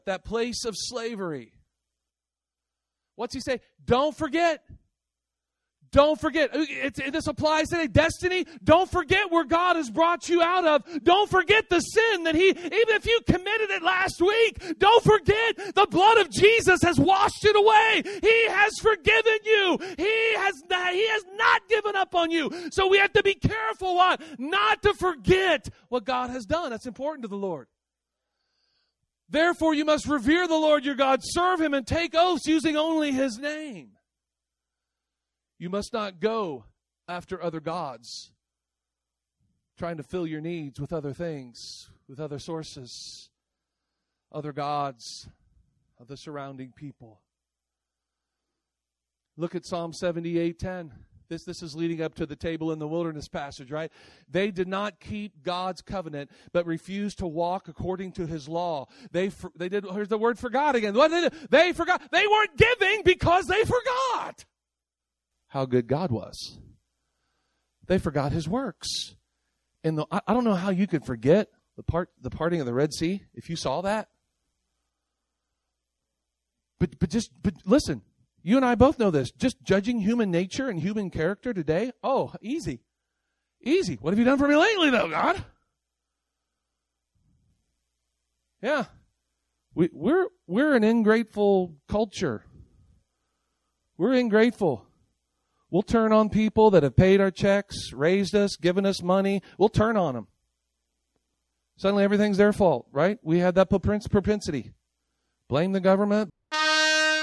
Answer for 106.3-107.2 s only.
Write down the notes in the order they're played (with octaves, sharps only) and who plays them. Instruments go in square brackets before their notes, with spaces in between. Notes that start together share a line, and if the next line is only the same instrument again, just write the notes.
[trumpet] D#4